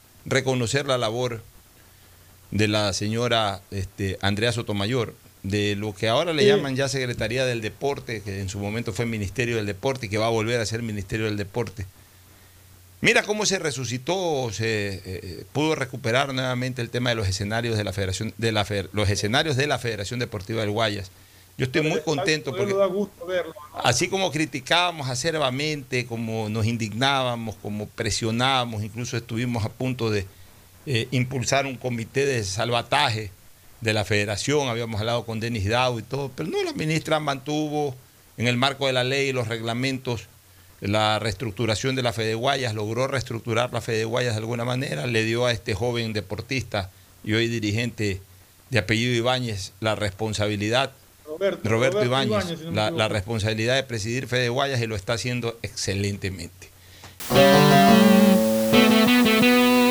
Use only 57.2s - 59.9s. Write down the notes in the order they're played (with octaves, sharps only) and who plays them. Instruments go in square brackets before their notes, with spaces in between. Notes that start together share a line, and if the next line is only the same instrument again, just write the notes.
[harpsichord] B2
[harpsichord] C#3 [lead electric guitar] G3
[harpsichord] D3
C#3
A2
[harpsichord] B2 [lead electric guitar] A3
[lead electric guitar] A3
B3
A3
B3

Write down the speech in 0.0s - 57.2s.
reconocer la labor de la señora este, Andrea Sotomayor, de lo que ahora le llaman ya Secretaría del Deporte, que en su momento fue Ministerio del Deporte y que va a volver a ser Ministerio del Deporte. Mira cómo se resucitó, se eh, pudo recuperar nuevamente el tema de los escenarios de la Federación, de la Feder- los escenarios de la Federación Deportiva del Guayas. Yo estoy muy contento Porque así como criticábamos acerbamente, como nos indignábamos, como presionábamos, incluso estuvimos a punto de eh, impulsar un comité de salvataje de la federación, habíamos hablado con Denis Dao y todo, pero no, la ministra mantuvo en el marco de la ley y los reglamentos la reestructuración de la Fede Guayas, logró reestructurar la Fede Guayas de alguna manera, le dio a este joven deportista y hoy dirigente de apellido Ibáñez la responsabilidad Roberto, Roberto, Ibáñez, si no me la, equivoco. la responsabilidad de presidir Fede Guayas y lo está haciendo excelentemente.